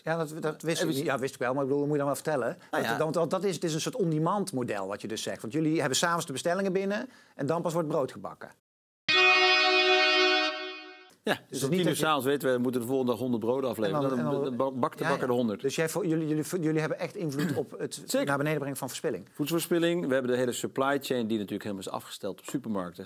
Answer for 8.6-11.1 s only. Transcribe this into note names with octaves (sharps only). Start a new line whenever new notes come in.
D#4 F#4 F#5 E6